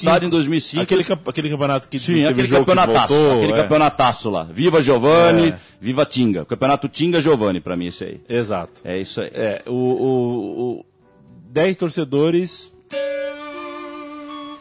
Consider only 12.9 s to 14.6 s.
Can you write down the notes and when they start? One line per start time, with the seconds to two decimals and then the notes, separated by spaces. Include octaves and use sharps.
12.92 D4 C#5
13.52 F4
14.28 C#6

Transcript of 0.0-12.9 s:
estádio em 2005. Aquele, camp- aquele campeonato que Sim, aquele campeonataço. voltou, aquele é. campeonataço lá. Viva Giovanni, É. viva Tinga. O campeonato Tinga Giovanni, pra mim, esse aí. Exato. É isso aí. É, o, o, o 10 torcedores